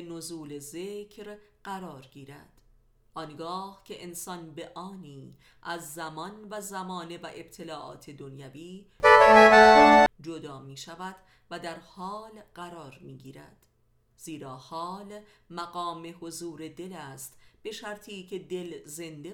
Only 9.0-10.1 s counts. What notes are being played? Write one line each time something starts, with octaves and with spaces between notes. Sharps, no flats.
A4 B4 D5
C#5 E5
A3
E5 G#5
A3 F#5 A5
D4